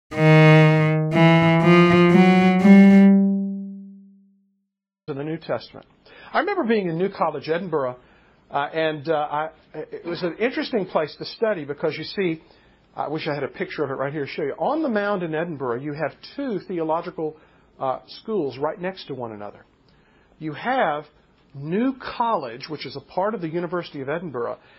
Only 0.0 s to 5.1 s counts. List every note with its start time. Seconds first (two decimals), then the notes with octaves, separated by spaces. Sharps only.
0.15 D#3
1.13 E3
1.63 F3
2.12 F#3
2.61 G3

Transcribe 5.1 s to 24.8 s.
in the New Testament. I remember being in New College, Edinburgh, uh, and uh, I, it was an interesting place to study because you see, I wish I had a picture of it right here to show you. On the mound in Edinburgh, you have two theological uh, schools right next to one another. You have New College, which is a part of the University of Edinburgh,